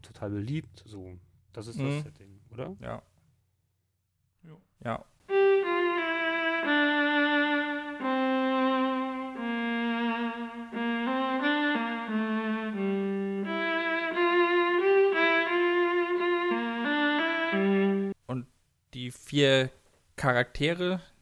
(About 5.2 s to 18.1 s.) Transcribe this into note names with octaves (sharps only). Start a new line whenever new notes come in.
G4
F4
E4
D4
C4
A#3
A#3
C4
D4
A#3
A3
G3
E4
F4
G4
E4
F4
F4
A#3
D4
E4
G3